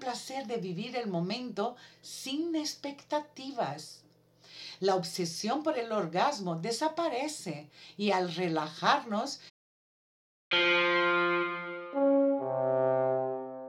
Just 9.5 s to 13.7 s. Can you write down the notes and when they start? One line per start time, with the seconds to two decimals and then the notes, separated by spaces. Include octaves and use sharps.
10.53 F3
11.94 C#4
12.40 C3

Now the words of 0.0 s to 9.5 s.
placer de vivir el momento sin expectativas. La obsesión por el orgasmo desaparece y al relajarnos